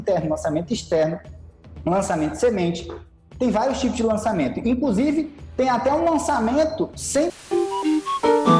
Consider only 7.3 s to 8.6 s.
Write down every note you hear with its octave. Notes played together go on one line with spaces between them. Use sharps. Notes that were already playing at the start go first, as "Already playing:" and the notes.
F4 G4
B5
D#4
C#6
D4 A4 A#4 A#5
E3 A3 B3 D6